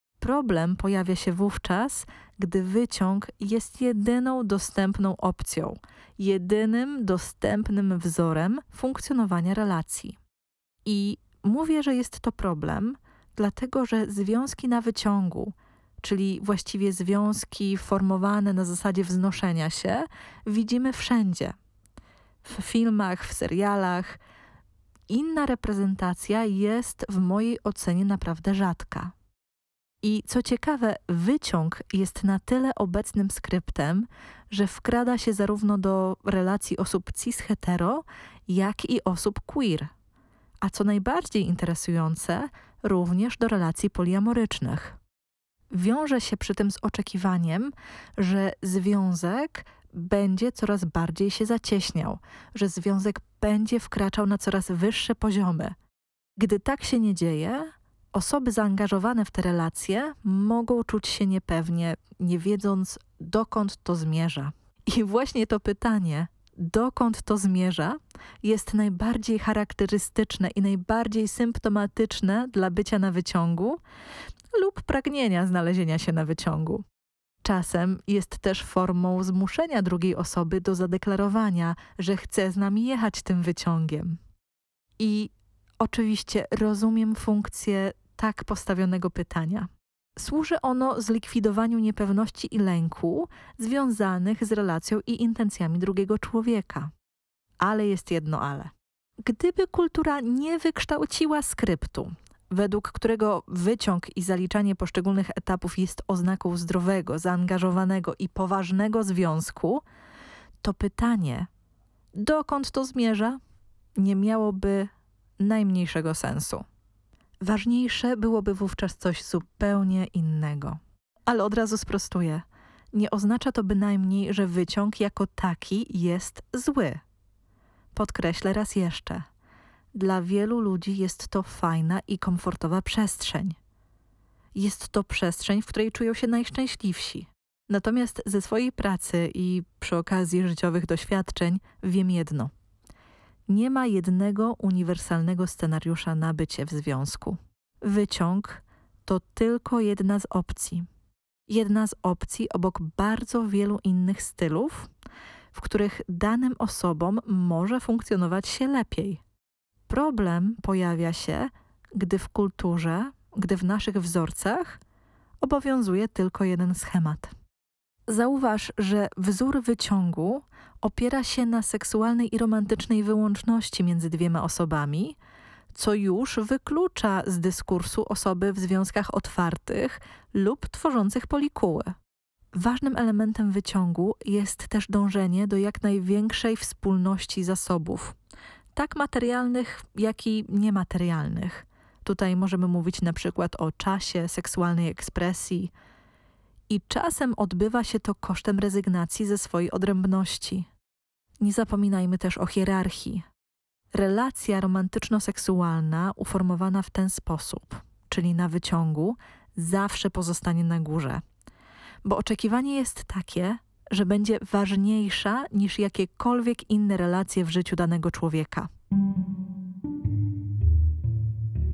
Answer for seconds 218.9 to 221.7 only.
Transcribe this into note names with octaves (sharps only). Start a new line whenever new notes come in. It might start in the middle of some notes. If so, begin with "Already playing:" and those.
G3
F#3
D4
G#2
D#2
A2
D1